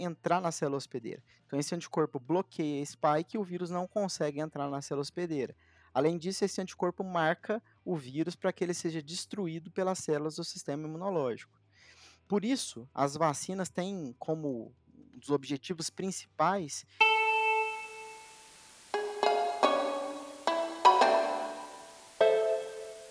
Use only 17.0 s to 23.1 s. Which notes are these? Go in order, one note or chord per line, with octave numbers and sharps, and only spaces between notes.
A4
G#4
G#4 F5
C#4 D4 C#5
E4
F#3 F4 B5
A3 C4 D4
A4 C5 E5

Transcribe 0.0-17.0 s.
entrar na célula hospedeira. Então, esse anticorpo bloqueia a spike e o vírus não consegue entrar na célula hospedeira. Além disso, esse anticorpo marca o vírus para que ele seja destruído pelas células do sistema imunológico. Por isso, as vacinas têm como um dos objetivos principais